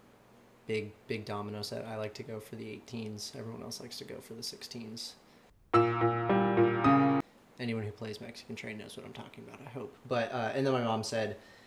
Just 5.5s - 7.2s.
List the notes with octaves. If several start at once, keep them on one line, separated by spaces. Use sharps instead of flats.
A#2 E6
A#2
G3
A#2
C#3 D#6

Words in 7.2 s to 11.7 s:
Anyone who plays Mexican Train knows what I'm talking about. I hope. But uh, and then my mom said